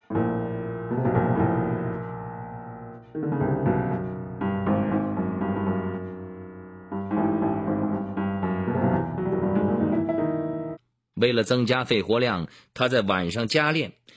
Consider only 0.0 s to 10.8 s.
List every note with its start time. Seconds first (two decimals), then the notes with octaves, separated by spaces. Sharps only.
0.10 A2
0.15 A#1 A#2
0.91 B2
0.97 C3
1.05 B1 B2
1.15 A#1 A#2
1.36 A2
1.40 A#1 A#2
3.15 D#3
3.23 D3
3.32 C#3
3.40 C2 C3
3.66 B1 B2
3.91 F#2
4.41 G2
4.66 G#1 G#2
4.91 G#1 G#2
5.17 F#2
5.41 G2
5.56 G2
5.66 F#2
6.92 G2
7.11 G#2
7.16 A1 A2
7.42 A1 A2
7.67 G#1 G#2
7.83 G#2
7.92 G2
8.17 G2
8.43 F#2
8.67 B2
8.75 C3
8.82 B1 B2
8.92 E2 E3
9.18 F#3
9.25 G3
9.32 F#2 F#3
9.42 G2 G3
9.55 G#2 G#3
9.68 A#2 A#3
9.80 D#3 D#4
9.92 E3 E4
10.09 E4
10.18 D#3 D#4